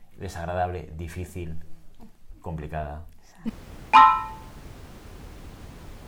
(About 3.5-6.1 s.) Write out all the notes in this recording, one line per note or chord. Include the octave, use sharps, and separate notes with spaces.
A5 B5 C6 D#6 E6 A#6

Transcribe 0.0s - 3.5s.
desagradable, difícil, complicada?